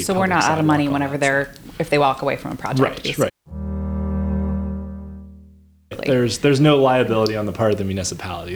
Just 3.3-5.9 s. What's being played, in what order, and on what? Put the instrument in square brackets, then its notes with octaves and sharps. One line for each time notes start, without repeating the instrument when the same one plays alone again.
[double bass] D#2 G3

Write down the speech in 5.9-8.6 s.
right. There's there's no liability on the part of the municipality.